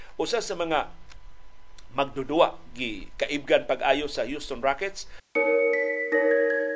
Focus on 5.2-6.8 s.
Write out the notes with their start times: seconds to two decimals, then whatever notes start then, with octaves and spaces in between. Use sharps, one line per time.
5.35 D#4 A#4 C#5 C#7
5.73 B6
6.12 D#4 A#4 C#5 A#6
6.31 G#6
6.50 G#6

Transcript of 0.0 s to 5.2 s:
Usa sa mga magdudua gi kaibgan pag-ayo sa Houston Rockets